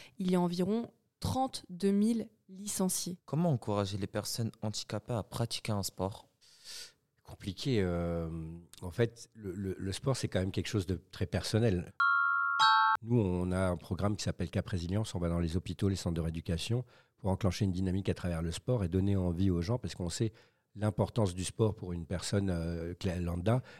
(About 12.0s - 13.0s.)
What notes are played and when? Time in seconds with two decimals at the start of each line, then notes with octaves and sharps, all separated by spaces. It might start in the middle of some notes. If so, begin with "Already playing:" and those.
Already playing: C#6 E6 F6
12.60 A5 C#6 E6 G6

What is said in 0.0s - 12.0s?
il y a environ 32 000 licenciés. Comment encourager les personnes handicapées à pratiquer un sport? Compliqué. euh, en fait, le, le- le sport, c'est quand même quelque chose de très personnel.